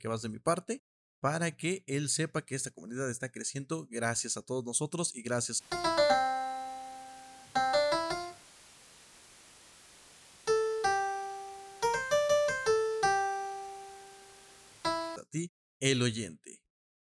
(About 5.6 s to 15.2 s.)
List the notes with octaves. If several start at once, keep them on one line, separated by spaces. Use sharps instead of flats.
F4
E4
D4
C4
C4
D4
E4
F4
A4
G4
A#4
C5
D5
D5
C5
A4
G4
E4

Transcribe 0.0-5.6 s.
que vas de mi parte para que él sepa que esta comunidad está creciendo gracias a todos nosotros y gracias